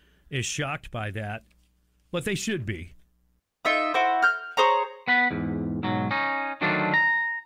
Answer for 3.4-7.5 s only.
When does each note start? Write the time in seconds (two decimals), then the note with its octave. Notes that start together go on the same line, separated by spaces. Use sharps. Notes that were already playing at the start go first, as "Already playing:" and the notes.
3.65 D#4 F4 E5 D#6
3.94 E4 F#4 C5
4.22 F6 G6
4.57 G#4 C5 C#5 A#5
5.08 B3 F#5 B5
5.31 E2 G#2
5.83 B1 G#2 F#3
6.11 C#4 D#4
6.61 D3 D#3 F#3 A3 D4 F4
6.94 A#5